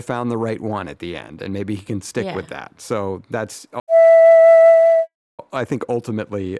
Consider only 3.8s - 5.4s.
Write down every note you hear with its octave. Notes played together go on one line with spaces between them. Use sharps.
E5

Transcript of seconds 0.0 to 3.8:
found the right one at the end, and maybe he can stick Yeah. with that. So that's,